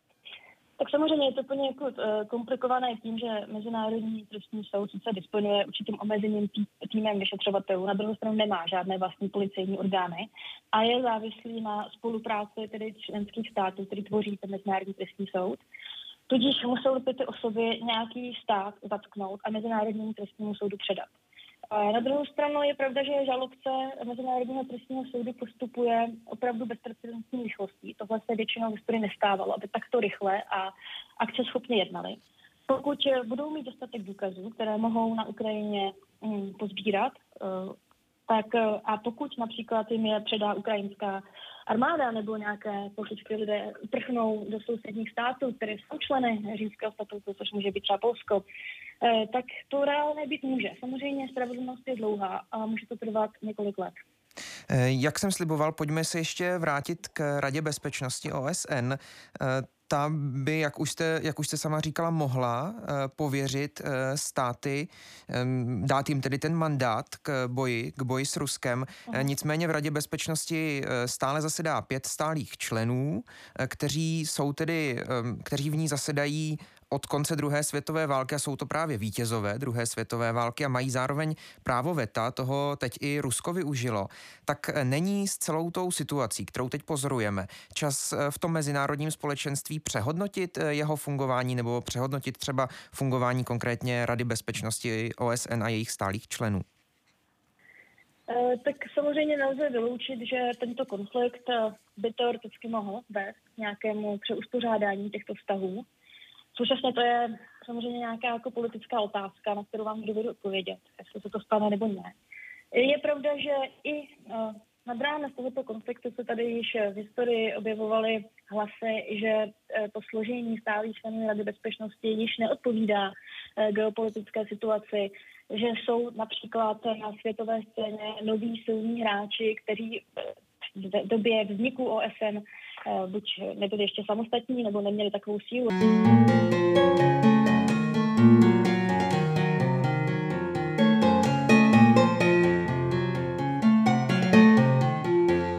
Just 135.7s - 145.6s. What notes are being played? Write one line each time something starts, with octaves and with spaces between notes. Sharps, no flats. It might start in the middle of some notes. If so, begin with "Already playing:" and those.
Already playing: F#3
A3
A#2
F3
F3 C5
F#2 C#5
C#3 D#5
A3 D#5
F#2 D#5
D#3 D#5
A3
A#2
F#3
F#3 F5
F#2
F5
D#3
F#3 D#5
C3
D#3
F#3
F2
D#3
A3 C#5
F#2 C5
C#3 F5
A3 D#5
A#2 D#5
F3 C5
F3 D#5
F2
C3
F#3
F2
C#3
A3 F5
C3 F#5
F#3 F5
F5
A3 D#5
C3
D#3
F3
F2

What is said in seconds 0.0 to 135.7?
Tak samozřejmě je to plně jako, uh, komplikované tím, že Mezinárodní trestní soud sice disponuje určitým omezeným tý, týmem vyšetřovatelů, na druhou stranu nemá žádné vlastní policejní orgány a je závislý na spolupráci tedy členských států, který tvoří ten Mezinárodní trestní soud. Tudíž musel by ty osoby nějaký stát zatknout a Mezinárodnímu trestnímu soudu předat. Na druhou stranu je pravda, že žalobce Mezinárodního trestního soudu postupuje opravdu bezprecedentní rychlostí. Tohle se většinou v historii nestávalo, aby takto rychle a akce schopně jednali. Pokud budou mít dostatek důkazů, které mohou na Ukrajině hm, pozbírat, eh, tak eh, a pokud například jim je předá ukrajinská armáda nebo nějaké politické lidé uprchnou do sousedních států, které jsou členy římského statutu, což může být třeba Polsko, eh, tak to reálně být může. Samozřejmě spravedlnost je dlouhá a může to trvat několik let. Eh, jak jsem sliboval, pojďme se ještě vrátit k Radě bezpečnosti OSN ta by, jak už jste, jak už jste sama říkala, mohla pověřit státy, dát jim tedy ten mandát k boji, k boji s Ruskem. Nicméně v Radě bezpečnosti stále zasedá pět stálých členů, kteří jsou tedy, kteří v ní zasedají od konce druhé světové války a jsou to právě vítězové druhé světové války a mají zároveň právo veta, toho teď i Rusko využilo, tak není s celou tou situací, kterou teď pozorujeme, čas eh, v tom mezinárodním společenství přehodnotit eh, jeho fungování nebo přehodnotit třeba fungování konkrétně Rady bezpečnosti OSN a jejich stálých členů? Eh, tak samozřejmě nelze vyloučit, že tento konflikt by teoreticky mohl vést k nějakému přeuspořádání těchto vztahů. Současně to je samozřejmě nějaká jako politická otázka, na kterou vám dovedu odpovědět, jestli se to stane nebo ne. Je pravda, že i uh, nad rámec tohoto konfliktu se tady již v historii objevovaly hlasy, že uh, to složení stálých členů Rady bezpečnosti již neodpovídá uh, geopolitické situaci, že jsou například na světové scéně noví silní hráči, kteří v době vzniku OSN Eh, buď nebyli ještě samostatní, nebo neměli takovou sílu.